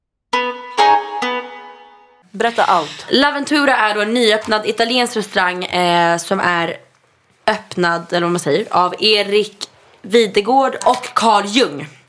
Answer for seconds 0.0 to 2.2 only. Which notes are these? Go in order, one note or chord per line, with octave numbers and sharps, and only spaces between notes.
B3
D#4 G#4 C#5
B3